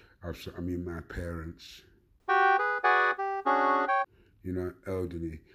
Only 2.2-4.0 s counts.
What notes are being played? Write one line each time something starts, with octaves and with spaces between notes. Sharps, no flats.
F#4 G4 G5
G#4 B4
F#4 G#4 B4 D5 F#5 G#5
G4
C#4 D4 F#4 G#4
C#5 G5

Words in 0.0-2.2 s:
I mean, my parents,